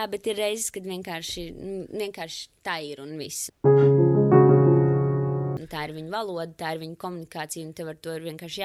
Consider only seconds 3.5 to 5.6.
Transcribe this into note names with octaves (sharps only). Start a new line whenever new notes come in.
C#3 G#4
C#3
F3
G#3
C#3 F#4
C#3
F3